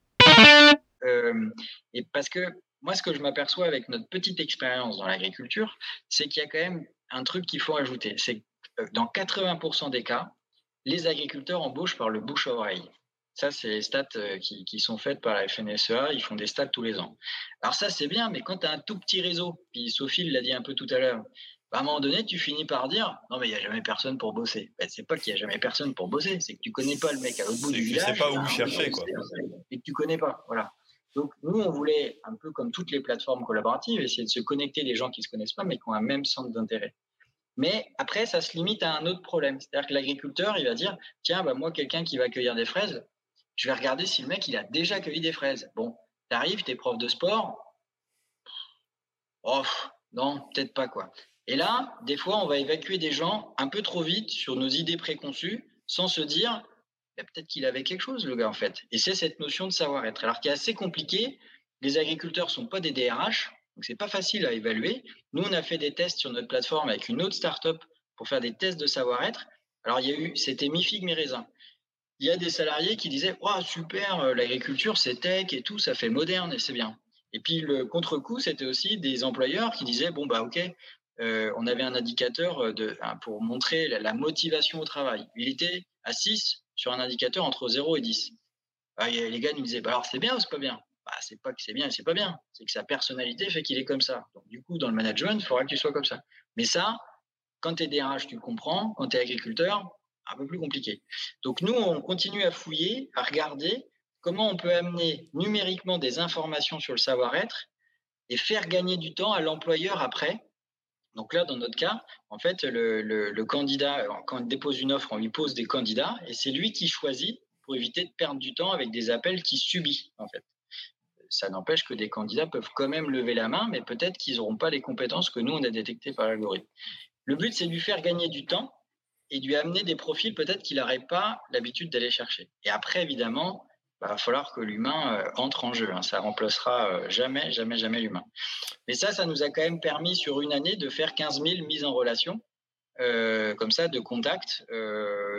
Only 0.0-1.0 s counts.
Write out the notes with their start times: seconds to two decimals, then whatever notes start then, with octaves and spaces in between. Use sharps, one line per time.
0.21 B4
0.26 D#4
0.32 A#4
0.38 A3
0.43 D4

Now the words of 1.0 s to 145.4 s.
Euh, et parce que moi, ce que je m'aperçois avec notre petite expérience dans l'agriculture, c'est qu'il y a quand même un truc qu'il faut ajouter. C'est que euh, dans 80% des cas, les agriculteurs embauchent par le bouche à oreille. Ça, c'est les stats euh, qui, qui, sont faites par la FNSEA. Ils font des stats tous les ans. Alors ça, c'est bien, mais quand tu as un tout petit réseau, puis Sophie l'a dit un peu tout à l'heure, bah, à un moment donné, tu finis par dire non mais il y a jamais personne pour bosser. Ben, c'est pas qu'il y a jamais personne pour bosser, c'est que tu connais pas le mec à l'autre bout du village. Tu sais pas où chercher quoi. Et que tu connais pas, voilà. Donc nous, on voulait un peu comme toutes les plateformes collaboratives essayer de se connecter des gens qui se connaissent pas mais qui ont un même centre d'intérêt. Mais après, ça se limite à un autre problème, c'est-à-dire que l'agriculteur, il va dire tiens, bah moi, quelqu'un qui va cueillir des fraises, je vais regarder si le mec il a déjà cueilli des fraises. Bon, t'arrives, t'es prof de sport. Oh, non, peut-être pas quoi. Et là, des fois, on va évacuer des gens un peu trop vite sur nos idées préconçues, sans se dire, bah, peut-être qu'il avait quelque chose, le gars, en fait. Et c'est cette notion de savoir-être. Alors qui est assez compliqué. Les agriculteurs sont pas des DRH, donc c'est pas facile à évaluer. Nous, on a fait des tests sur notre plateforme avec une autre startup pour faire des tests de savoir-être. Alors il y a eu, c'était mi figue mi raisin il y a des salariés qui disaient oh, super, euh, l'agriculture c'est tech et tout, ça fait moderne et c'est bien. Et puis le contre-coup, c'était aussi des employeurs qui disaient bon bah ok, euh, on avait un indicateur euh, de, pour montrer la, motivation au travail. Il était à 6 sur un indicateur entre 0 et 10. Ah, les gars nous disaient bah alors c'est bien ou c'est pas bien? Bah, c'est pas que c'est bien c'est pas bien, c'est que sa personnalité fait qu'il est comme ça. Donc du coup dans le management, il faudra que tu sois comme ça. Mais ça, quand tu es DRH, tu le comprends, quand tu es agriculteur, un peu plus compliqué. Donc nous, on continue à fouiller, à regarder comment on peut amener numériquement des informations sur le savoir-être et faire gagner du temps à l'employeur après. Donc là, dans notre cas, en fait, le, candidat, quand il dépose une offre, on lui pose des candidats et c'est lui qui choisit pour éviter de perdre du temps avec des appels qu'il subit, en fait. Ça n'empêche que des candidats peuvent quand même lever la main, mais peut-être qu'ils n'auront pas les compétences que nous, on a détectées par l'algorithme. Le but, c'est de lui faire gagner du temps et lui amener des profils peut-être qu'il n'aurait pas l'habitude d'aller chercher. Et après, évidemment, il va falloir que l'humain euh, entre en jeu. Hein. Ça remplacera euh, jamais, jamais, jamais l'humain. Mais ça, ça nous a quand même permis sur une année de faire 15 000 mises en relation, euh, comme ça, de contact.